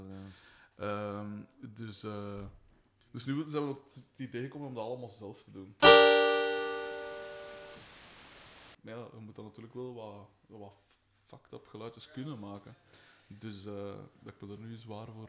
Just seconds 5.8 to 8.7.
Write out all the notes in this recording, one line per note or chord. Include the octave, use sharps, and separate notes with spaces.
D4 G4 A#4